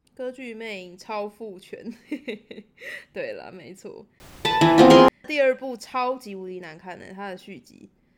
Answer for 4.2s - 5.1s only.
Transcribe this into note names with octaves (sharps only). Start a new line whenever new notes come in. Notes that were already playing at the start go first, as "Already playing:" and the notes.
B4 A5
E3
B3 C4 F4
G#4 A#4 G#5 C6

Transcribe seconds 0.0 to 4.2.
歌剧魅影超父权，对了，没错。